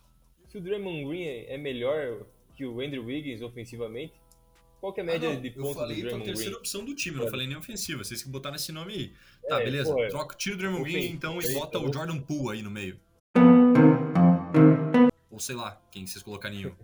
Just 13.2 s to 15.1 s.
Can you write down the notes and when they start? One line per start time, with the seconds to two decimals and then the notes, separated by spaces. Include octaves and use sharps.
13.36 F2 B3
13.75 C3 D#3
14.15 F2
14.54 C3 D#3
14.94 B3